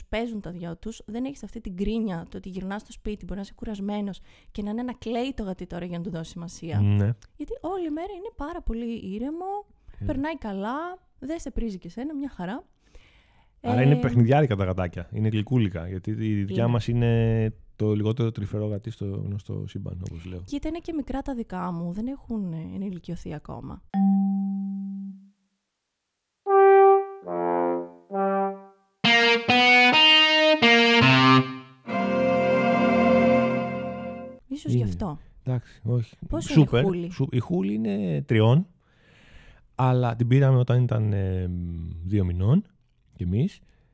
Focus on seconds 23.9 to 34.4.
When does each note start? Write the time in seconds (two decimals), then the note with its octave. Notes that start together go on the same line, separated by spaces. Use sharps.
23.94 G3
26.48 G4
27.25 F2
28.12 G3
29.05 A#3
29.50 B3
29.93 D#4
30.62 A#3
31.01 C3
31.88 F2 C3 G3 A#3 C5 F5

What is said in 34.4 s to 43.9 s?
Ίσως γι' Είναι. αυτό. Εντάξει, όχι. Πόσο είναι η Σούπερ. Χούλη; Σου- η Χούλη είναι τριών, αλλά την πήραμε όταν ήταν ε, δύο μηνών κι εμείς.